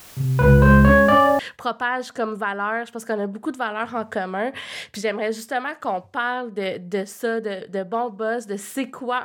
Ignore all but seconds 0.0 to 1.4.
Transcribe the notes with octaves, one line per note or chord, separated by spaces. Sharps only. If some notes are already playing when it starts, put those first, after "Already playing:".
C3
C#2 B4
G#3 C5
C#4 C#5
C#4 D5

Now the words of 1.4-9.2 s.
propage comme valeur. Je pense qu'on a beaucoup de valeurs en commun. Puis j'aimerais justement qu'on parle de, de ça, de, de bon boss, de c'est quoi